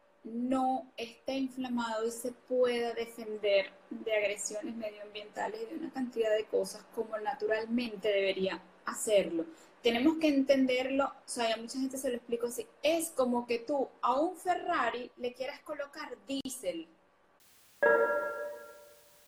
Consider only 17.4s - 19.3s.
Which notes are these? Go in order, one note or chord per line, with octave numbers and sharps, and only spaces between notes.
B4 D5